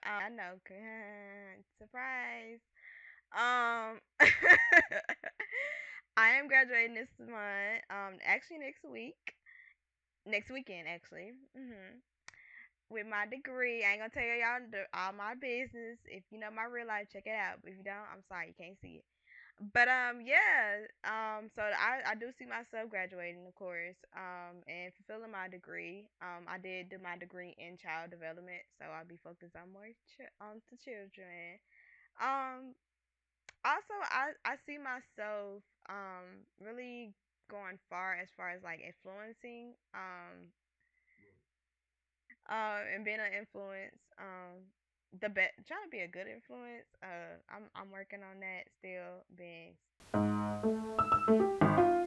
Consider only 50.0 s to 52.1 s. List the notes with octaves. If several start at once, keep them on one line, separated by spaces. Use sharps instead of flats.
G#2
A3
E6
E6
A3
G4
G#1
F4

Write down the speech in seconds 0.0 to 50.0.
Um, I know. Surprise. Um, I am graduating this month. Um, actually next week, next weekend actually. Mhm. With my degree, I ain't gonna tell y'all all my business. If you know my real life, check it out. But if you don't, I'm sorry, you can't see it. But um, yeah. Um, so I I do see myself graduating, of course. Um, and fulfilling my degree. Um, I did do my degree in child development, so I'll be focused on more ch- on the children. Um, also I I see myself um really going far as far as like influencing um uh and being an influence um the bet trying to be a good influence uh I'm I'm working on that still being